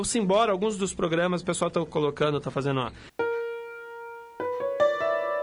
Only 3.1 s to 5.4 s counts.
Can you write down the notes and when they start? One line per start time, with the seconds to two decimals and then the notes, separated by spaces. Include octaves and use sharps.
3.19 A#4
4.40 B4
4.60 C#5
4.80 D5
5.01 E5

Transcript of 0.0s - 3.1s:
O Simbora, alguns dos programas, o pessoal está colocando, está fazendo uma